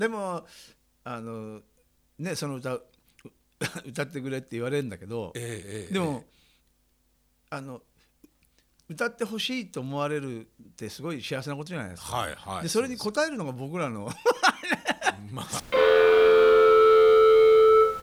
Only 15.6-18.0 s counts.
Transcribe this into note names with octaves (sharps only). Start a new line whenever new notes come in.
A4 C5